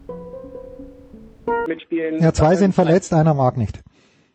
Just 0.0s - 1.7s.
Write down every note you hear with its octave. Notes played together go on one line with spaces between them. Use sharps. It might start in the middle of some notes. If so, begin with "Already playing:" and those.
Already playing: C#4
F3 B4
C5
C#4
B4
C#4
A3
B3 A#4